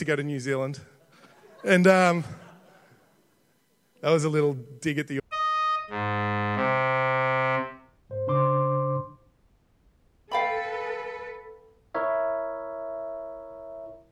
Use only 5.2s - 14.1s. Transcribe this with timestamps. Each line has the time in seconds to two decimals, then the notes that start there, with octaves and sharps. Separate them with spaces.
5.32 D#5
5.90 G#2
6.56 C3
8.10 G#2 C5
8.27 C#3 D4 C5 C6 D6
10.31 A4 B4 F5 G5 B5
11.95 E4 A#4 C#5 E5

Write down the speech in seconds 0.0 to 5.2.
to go to New Zealand. And um, that was a little dig at the